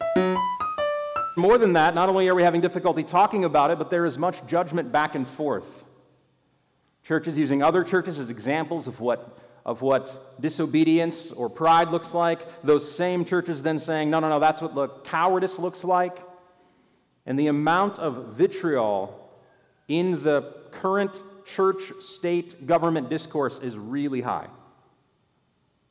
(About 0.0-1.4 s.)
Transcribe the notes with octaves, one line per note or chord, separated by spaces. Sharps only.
E5
F#3
B5
D#6
D5
E6